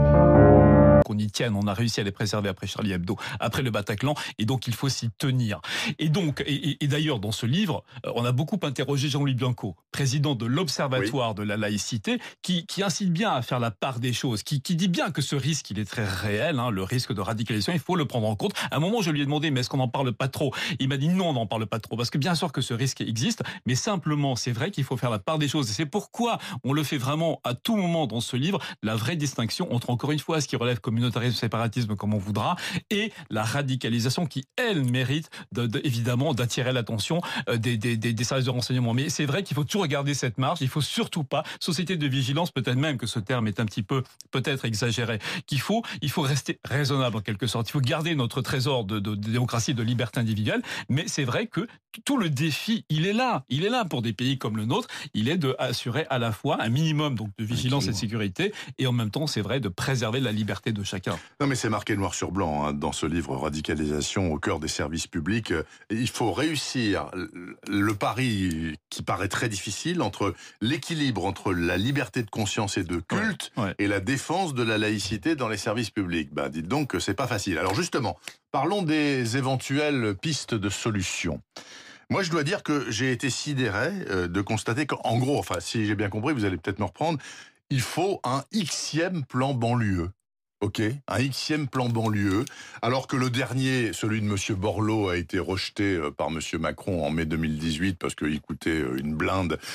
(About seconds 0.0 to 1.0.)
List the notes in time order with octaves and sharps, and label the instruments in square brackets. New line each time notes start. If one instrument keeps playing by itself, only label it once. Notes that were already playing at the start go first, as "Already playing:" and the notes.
Already playing: [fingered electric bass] D2 D3 [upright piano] D4
[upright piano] F3
G#2
G#3
D4